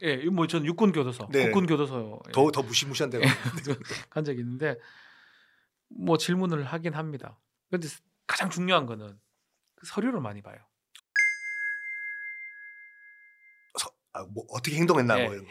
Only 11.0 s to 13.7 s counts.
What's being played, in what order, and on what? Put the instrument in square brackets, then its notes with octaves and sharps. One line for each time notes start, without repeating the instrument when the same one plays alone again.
[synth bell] G#6 C7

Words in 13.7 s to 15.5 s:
서- 아, 뭐 어떻게 행동했나 예, 뭐 이런 거.